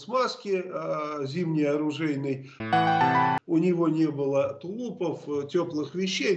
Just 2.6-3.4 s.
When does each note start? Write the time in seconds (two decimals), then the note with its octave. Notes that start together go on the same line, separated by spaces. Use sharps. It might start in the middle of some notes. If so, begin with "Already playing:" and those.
Already playing: A2
2.73 E3 F#5
2.87 G5
3.01 C3 A5
3.15 B5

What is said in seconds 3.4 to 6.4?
у него не было тулупов, э, теплых вещей.